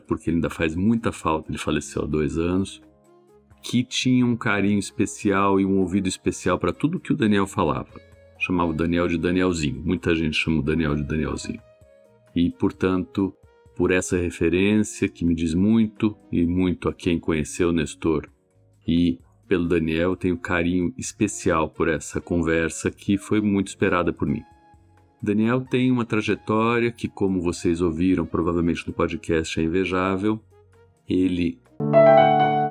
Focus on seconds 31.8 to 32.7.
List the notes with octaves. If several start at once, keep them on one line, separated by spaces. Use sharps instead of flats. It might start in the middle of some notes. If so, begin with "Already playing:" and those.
Already playing: D3 A3
E5
G5
F#5
F#5